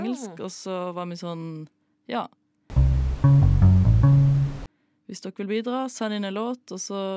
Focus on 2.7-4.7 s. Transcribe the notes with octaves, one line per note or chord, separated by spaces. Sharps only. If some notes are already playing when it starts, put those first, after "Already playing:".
C2
C#3
F#1
F#2
A1
C#3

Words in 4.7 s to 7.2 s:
hvis dere vil bidra, send inn en låt, og så